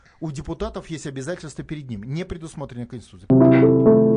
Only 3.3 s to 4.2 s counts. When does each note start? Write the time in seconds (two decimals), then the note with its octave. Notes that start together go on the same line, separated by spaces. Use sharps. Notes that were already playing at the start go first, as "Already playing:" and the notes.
Already playing: C3 F#3
3.40 E4
3.62 A4
3.86 A3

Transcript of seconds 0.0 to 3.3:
у депутатов есть обязательства перед ним, не предусмотренные Конституцией.